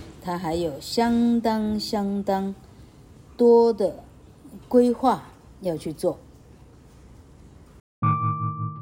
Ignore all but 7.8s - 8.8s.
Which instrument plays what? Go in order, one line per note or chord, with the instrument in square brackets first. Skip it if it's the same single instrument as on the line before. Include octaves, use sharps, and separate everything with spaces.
[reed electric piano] A2 D#3 D6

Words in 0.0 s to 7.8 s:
他还有相当相当。多的规划要去做，